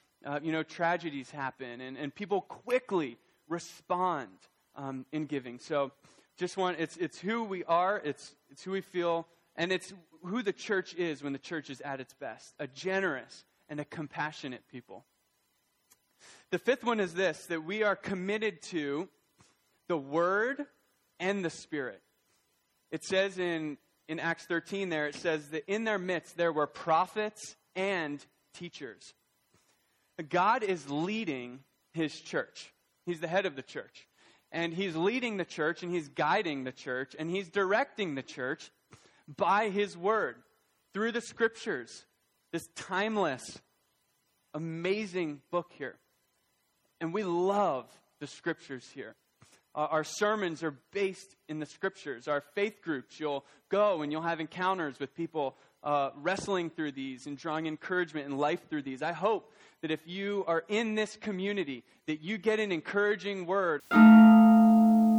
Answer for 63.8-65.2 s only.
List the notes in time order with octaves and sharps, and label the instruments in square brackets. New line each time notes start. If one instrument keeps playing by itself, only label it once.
[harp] A3 D#4 F5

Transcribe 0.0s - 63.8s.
uh, you know, tragedies happen, and, and people quickly respond um, in giving. So, just want it's it's who we are. It's it's who we feel, and it's who the church is when the church is at its best. A generous and a compassionate people. The fifth one is this: that we are committed to the Word and the Spirit. It says in, in Acts 13 there, it says that in their midst there were prophets and teachers. God is leading his church. He's the head of the church. And he's leading the church and he's guiding the church and he's directing the church by his word through the scriptures. This timeless, amazing book here. And we love the scriptures here. Uh, our sermons are based in the scriptures. Our faith groups, you'll go and you'll have encounters with people uh, wrestling through these and drawing encouragement and life through these. I hope that if you are in this community, that you get an encouraging word